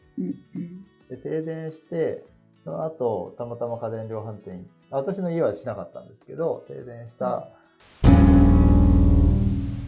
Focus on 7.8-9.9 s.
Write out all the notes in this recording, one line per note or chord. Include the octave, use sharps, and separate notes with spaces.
D#1 A#1 G2 C#4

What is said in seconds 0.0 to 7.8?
うんうん。で、停電して、その後、たまたま家電量販店私の家はしなかったんですけど、停電した